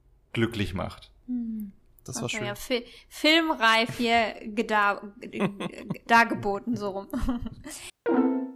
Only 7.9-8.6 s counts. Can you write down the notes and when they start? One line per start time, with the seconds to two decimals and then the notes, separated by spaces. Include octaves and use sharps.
8.06 A#4
8.09 E4
8.11 C4
8.14 B3
8.17 A4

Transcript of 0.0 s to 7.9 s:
glücklich macht. Das war Okay, schön. ja, fi filmreif hier gedar dargeboten, so rum.